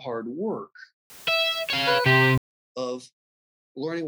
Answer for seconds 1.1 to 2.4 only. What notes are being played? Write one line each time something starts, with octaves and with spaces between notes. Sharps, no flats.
E5
C#5 F5
B4
C3 G4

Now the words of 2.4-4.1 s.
of learning